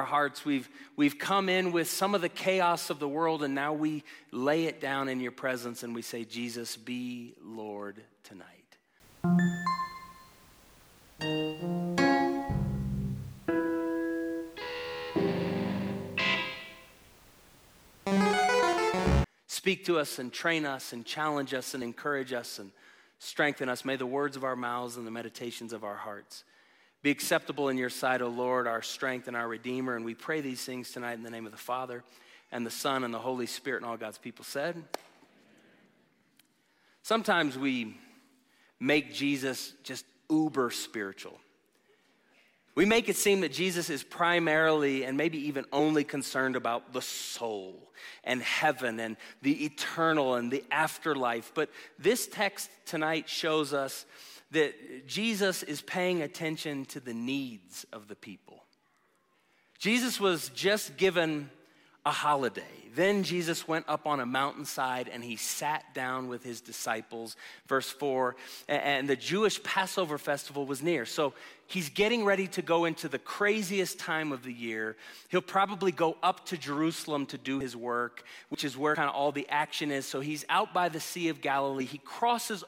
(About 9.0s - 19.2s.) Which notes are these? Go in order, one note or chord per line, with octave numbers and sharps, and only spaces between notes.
F3
A6
C6
D#3 A#5
F3
C#4 F4
G1 C2
E4 B4
G#4 B4
G1 G2 B2 D#3 F3 G4
E4 C5
G3
G#4
F#5
B4
F4
A4
F#3
C#2